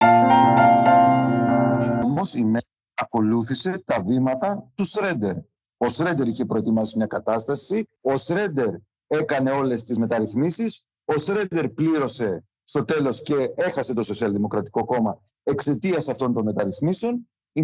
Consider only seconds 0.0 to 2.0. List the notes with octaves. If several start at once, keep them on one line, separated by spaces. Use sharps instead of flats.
A#2 F5 A5
C4
G5 A#5
C2
F5 A5
C2
C4 F5 A5
C2
A#2
C2
A#2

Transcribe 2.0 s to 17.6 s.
Όμως η Μέρκελ ακολούθησε τα βήματα του Σρέντερ. Ο Σρέντερ είχε προετοιμάσει μια κατάσταση. Ο Σρέντερ έκανε όλες τις μεταρρυθμίσεις. Ο Σρέντερ πλήρωσε στο τέλος και έχασε το Σοσιαλδημοκρατικό Κόμμα εξαιτίας αυτών των μεταρρυθμίσεων η